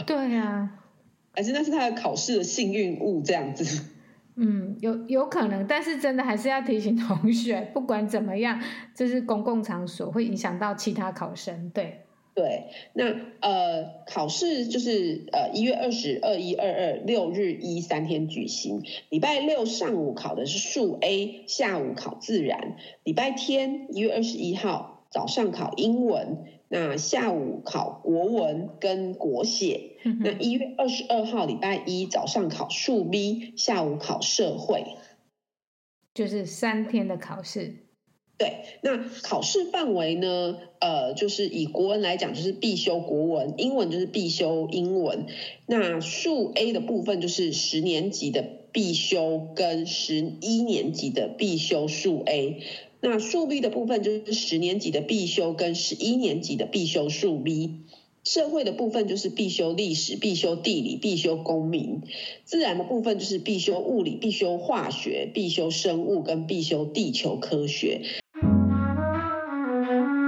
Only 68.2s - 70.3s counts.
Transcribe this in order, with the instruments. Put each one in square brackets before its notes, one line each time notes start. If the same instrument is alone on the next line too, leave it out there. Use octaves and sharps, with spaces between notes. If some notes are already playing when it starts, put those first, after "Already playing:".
[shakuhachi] D#4
[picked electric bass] F#2 E3 G#3 B3 [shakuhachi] C#4
[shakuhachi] C#4
D#4
E4
D#4
C#4
B3
B3
C#4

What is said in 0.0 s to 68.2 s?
对呀、啊，还是那是他的考试的幸运物这样子？嗯，有有可能，但是真的还是要提醒同学，不管怎么样，这是公共场所，会影响到其他考生。对。对，那呃，考试就是呃一月二十二、一二二六日一三天举行。礼拜六上午考的是数 A，下午考自然。礼拜天一月二十一号早上考英文，那下午考国文跟国写。那一月二十二号礼拜一早上考数 B，下午考社会，就是三天的考试。对，那考试范围呢？呃，就是以国文来讲，就是必修国文；英文就是必修英文。那数 A 的部分就是十年级的 必修跟十一年级的必修数 A。那数 B 的部分就是十年级的必修跟十一年级的必修数 B。社会的部分就是必修历史、必修地理、必修公民；自然的部分就是必修物理、必修化学、必修生物跟必修地球科学。